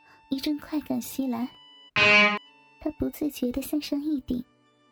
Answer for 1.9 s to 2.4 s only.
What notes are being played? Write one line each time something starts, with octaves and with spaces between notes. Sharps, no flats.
G#3